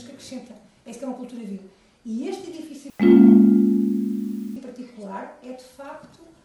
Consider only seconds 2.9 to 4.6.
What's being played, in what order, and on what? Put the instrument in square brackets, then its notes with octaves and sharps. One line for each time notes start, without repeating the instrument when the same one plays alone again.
[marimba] G#3 A#3 C#4 F4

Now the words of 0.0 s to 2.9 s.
que acrescenta. É isso que é uma cultura viva. E este edifício